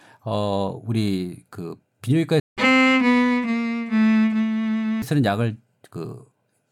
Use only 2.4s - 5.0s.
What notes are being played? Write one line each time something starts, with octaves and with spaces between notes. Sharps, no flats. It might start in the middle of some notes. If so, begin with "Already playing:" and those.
C4
B3
A#3
A3
A3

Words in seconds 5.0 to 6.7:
쓰는 약을 그